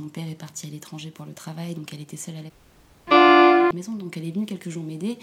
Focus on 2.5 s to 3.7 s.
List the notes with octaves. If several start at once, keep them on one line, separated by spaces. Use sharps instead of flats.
D4 F4 F#5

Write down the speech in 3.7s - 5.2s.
maison. Donc elle est venue quelques jours m'aider.